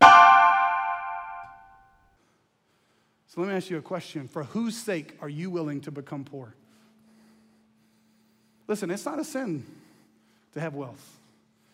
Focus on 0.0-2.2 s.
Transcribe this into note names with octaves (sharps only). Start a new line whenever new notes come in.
F5 G5 A5 C6 D6 F#6